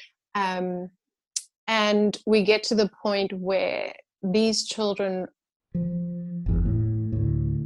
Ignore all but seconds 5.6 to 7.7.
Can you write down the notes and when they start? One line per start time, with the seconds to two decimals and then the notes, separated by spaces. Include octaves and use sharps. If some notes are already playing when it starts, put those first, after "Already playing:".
5.75 F3
6.46 G1 E2
6.65 A2
7.12 D2 A2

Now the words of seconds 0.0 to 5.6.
Um, and we get to the point where these children